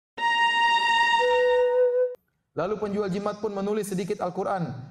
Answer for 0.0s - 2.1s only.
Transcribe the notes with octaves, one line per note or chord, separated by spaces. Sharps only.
A#5
B4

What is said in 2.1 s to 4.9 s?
Lalu penjual jimat pun menulis sedikit Al-Qur'an